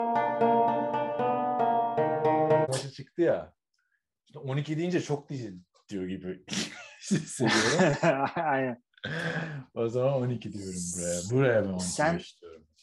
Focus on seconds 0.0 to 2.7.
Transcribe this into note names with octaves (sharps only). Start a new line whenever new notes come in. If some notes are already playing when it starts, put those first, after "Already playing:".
Already playing: A#3
D4
A#3
D4
D4
B3
A#3
D#3
D#3
D#3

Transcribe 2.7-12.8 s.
maçı çıktı ya. İşte 12 deyince çok değil diyor gibi hissediyorum. Aynen. o zaman 12 diyorum buraya. Buraya ben 12 Sen- istiyorum.